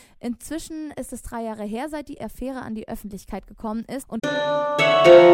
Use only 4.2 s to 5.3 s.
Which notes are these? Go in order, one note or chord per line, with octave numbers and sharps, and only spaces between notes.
D4
C#5 E5 F#5
F3 C#5 A#5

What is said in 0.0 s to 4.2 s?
Inzwischen ist es drei Jahre her, seit die Affäre an die Öffentlichkeit gekommen ist und